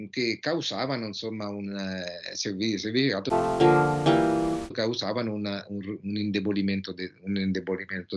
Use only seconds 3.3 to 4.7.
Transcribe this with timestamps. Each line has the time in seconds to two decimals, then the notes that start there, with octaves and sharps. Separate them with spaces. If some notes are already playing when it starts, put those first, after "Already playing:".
Already playing: C3 F3 A3
3.60 D3 F3 A#3
4.06 E3 G3 A#3